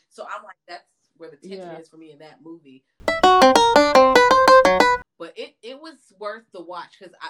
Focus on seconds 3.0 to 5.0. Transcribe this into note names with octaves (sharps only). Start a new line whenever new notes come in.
E5
F#4
C4
A#4
D4
C4
B4
C5
C5
F#3
B4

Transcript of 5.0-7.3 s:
But it it was worth the watch because